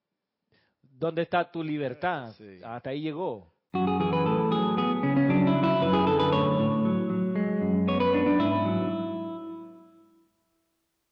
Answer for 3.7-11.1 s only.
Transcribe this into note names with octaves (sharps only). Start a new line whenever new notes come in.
F#2 F#4
G#4
E3 G#4
B4
A2 A4
F#3 G#4
B3 G#4
C#3 C#4
C#4
F#3 D4
E4
F#3
E4
F#2 B4
G#4
D3 A4
B4
A2 C#5
A2
F#3
F#3
G#3
F#2
B3 C#5
B4
B3 D4
D4
G#2 E4
F#3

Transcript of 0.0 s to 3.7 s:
¿dónde está tu libertad? Hasta ahí llegó.